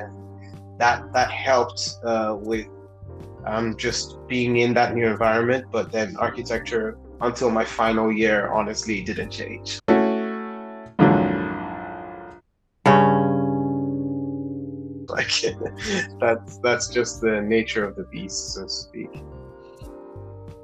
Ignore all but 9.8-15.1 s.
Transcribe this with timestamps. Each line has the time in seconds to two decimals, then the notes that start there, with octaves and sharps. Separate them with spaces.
9.88 A3 C#4 E4 F#4
10.99 A#1 F2 G#2 D3 E3 F#3
12.86 G2 C#3 C#4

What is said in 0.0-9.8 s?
and that that helped uh, with um, just being in that new environment. But then architecture until my final year honestly didn't change.